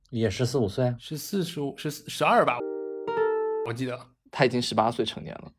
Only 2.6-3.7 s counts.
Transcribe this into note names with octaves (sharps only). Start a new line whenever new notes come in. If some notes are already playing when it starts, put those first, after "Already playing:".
Already playing: D#4 G4 A#4
A#4
A4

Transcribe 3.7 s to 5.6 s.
我记得她已经十八岁成年了。